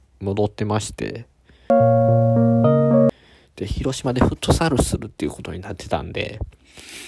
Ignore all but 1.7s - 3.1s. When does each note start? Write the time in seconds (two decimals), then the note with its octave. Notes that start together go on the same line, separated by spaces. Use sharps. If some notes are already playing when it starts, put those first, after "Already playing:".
Already playing: A#3 C#5 F5
1.80 A#2
2.08 A#2
2.36 A#3
2.64 C#3 A#4 D#5
2.91 A#3 C#5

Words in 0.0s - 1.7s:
戻ってまして、